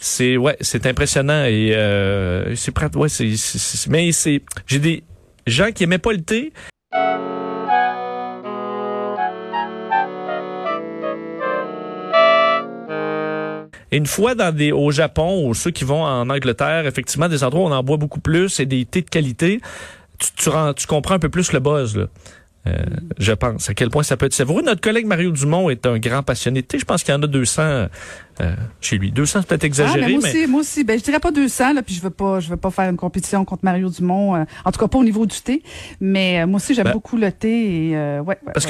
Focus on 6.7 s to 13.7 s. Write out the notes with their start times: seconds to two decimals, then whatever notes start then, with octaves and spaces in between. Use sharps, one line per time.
6.93 F#2 C#3 F#3 A3 E5 F#5
7.67 B2 F#3 B3 F#5 G#5
8.42 B2 G#3 B3
9.16 A2 F#3 A3 F#5 G#5
9.53 G#5 A#5
9.90 D3 F#3 B3 G5 A5
10.28 D#5 F5
10.64 G2 E3 A3 D5 E5
11.02 C#5 D#5
11.39 G2 D#3 F#3 A3 C5 D5
12.13 C#3 F3 A#3 D5 E5
12.88 G#2 D#3 G#3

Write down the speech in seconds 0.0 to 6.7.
C'est ouais, c'est impressionnant et euh, c'est. Ouais, c'est c'est- c'est- mais c'est j'ai des gens qui aimaient pas le thé